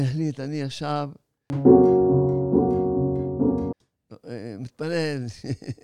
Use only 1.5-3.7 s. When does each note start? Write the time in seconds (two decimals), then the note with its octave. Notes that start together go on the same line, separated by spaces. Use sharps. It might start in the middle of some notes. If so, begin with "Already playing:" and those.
Already playing: C#3
1.65 F#3 A#3 C#4 F#4
2.08 C#3
2.52 F#3 A#3 C#4 F#4
2.95 C#3
3.38 F#3 A#3 C#4 F#4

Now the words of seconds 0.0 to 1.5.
החליט, אני עכשיו